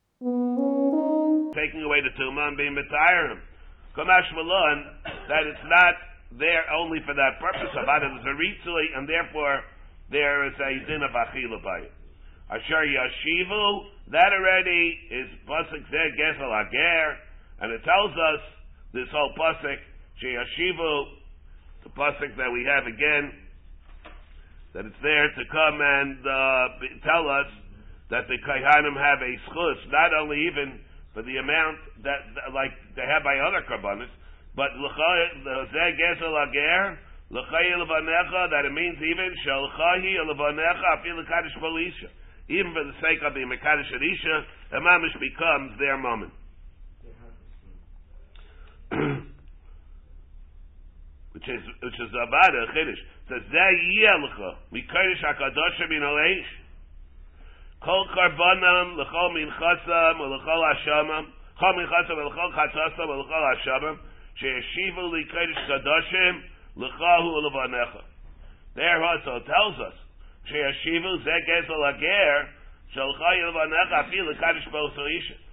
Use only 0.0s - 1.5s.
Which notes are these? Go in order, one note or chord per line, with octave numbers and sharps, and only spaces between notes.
B3
C#4
D#4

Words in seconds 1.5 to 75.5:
taking away the tumah and being mitayr him. Kamash that it's not there only for that purpose. About it is a ritzuli, and therefore there is a din of achila by it. Asher Yashivu, that already is Pasuk Zeh Gesel Ager, and it tells us, this whole Pasuk, Yashivu, the Pasuk that we have again, that it's there to come and uh, tell us that the Kaihanim have a schus, not only even for the amount that, like they have by other Karbanis, But Zeh Gezel Ager, L'chayi Levanecha, that it means even Shel Chayi Levanecha, Afil Kaddish Bolisha. Even for the sake of being Mekadosh Arisha, the Mamish becomes their moment. which is which is Abada Chiddush. Says Zeh Yelcha Mikodesh Hakadosh Min Aleish Kol Karbanam L'chol Minchasam L'chol Hashamam Chol Minchasam L'chol Chatasam L'chol Hashamam She'eshivu L'kodesh Kadoshim L'chahu L'vanecha. There also tells us Zeh Gezel Ager Shalchai L'vanecha Afi L'kadosh B'Osaisha.